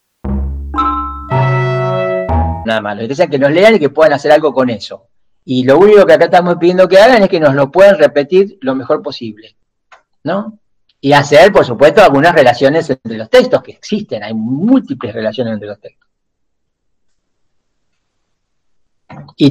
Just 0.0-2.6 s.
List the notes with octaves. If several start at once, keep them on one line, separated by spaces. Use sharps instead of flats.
C#2
D4 C6 E6
C3 F#3 E5 A5 A#5
E2 E5 G#5 A#5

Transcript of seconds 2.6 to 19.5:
nada más, nos interesa que nos lean y que puedan hacer algo con eso. Y lo único que acá estamos pidiendo que hagan es que nos lo puedan repetir lo mejor posible, ¿no? Y hacer, por supuesto, algunas relaciones entre los textos que existen, hay múltiples relaciones entre los textos. Y